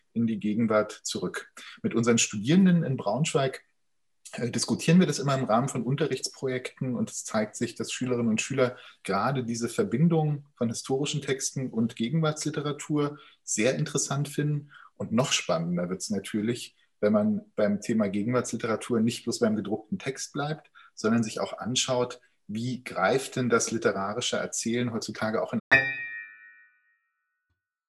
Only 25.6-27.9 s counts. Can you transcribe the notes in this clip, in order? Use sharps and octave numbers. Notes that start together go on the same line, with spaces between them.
A6 A#6 D7 D#7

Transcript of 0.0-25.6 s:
in die Gegenwart zurück. Mit unseren Studierenden in Braunschweig diskutieren wir das immer im Rahmen von Unterrichtsprojekten und es zeigt sich, dass Schülerinnen und Schüler gerade diese Verbindung von historischen Texten und Gegenwartsliteratur sehr interessant finden. Und noch spannender wird es natürlich, wenn man beim Thema Gegenwartsliteratur nicht bloß beim gedruckten Text bleibt, sondern sich auch anschaut, wie greift denn das literarische Erzählen heutzutage auch in